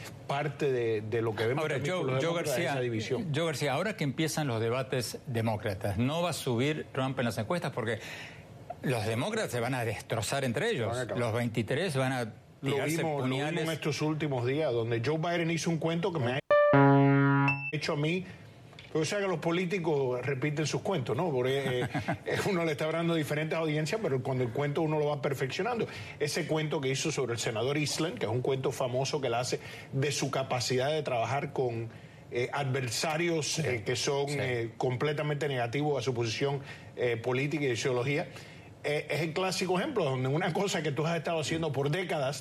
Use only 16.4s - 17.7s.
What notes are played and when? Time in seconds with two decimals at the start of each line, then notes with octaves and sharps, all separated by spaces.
16.51 D5
16.73 C#3
17.48 E7